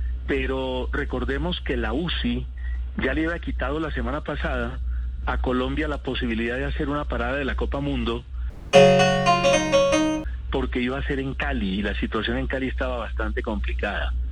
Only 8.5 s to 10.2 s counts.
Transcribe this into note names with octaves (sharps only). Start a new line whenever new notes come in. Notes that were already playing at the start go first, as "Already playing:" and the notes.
C#3 F#3 G#4
F#4
F4
C#4
D#4
C#4
D#4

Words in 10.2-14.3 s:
porque iba a ser en Cali y la situación en Cali estaba bastante complicada.